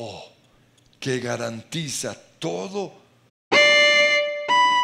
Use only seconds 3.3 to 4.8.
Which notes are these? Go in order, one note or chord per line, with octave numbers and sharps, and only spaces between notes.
D5 C7
B5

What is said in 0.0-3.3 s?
que garantiza todo